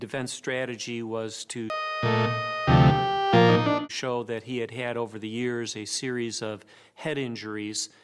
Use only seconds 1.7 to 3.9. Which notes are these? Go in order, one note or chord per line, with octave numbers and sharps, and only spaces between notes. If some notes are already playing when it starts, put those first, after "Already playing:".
Already playing: D#5
A#2 A3
D2 C3 F3 A3 G4
A#2 F3 A#3 F4
D#4
D4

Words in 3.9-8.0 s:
show that he had had over the years a series of head injuries,